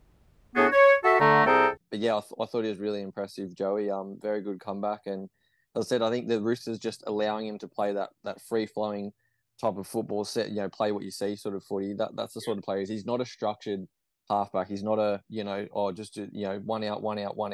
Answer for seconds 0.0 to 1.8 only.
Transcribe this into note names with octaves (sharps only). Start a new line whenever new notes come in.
A2 B3 D4 F#4 G#4
C#5
F#4 A4 E5
D3 A3 A#5
C2 C4 G#4 A4 G5 A#5